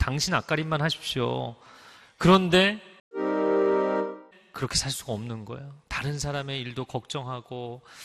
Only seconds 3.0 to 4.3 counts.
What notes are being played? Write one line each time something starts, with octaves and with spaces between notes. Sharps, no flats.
G3 C4 D#4 G4 A#4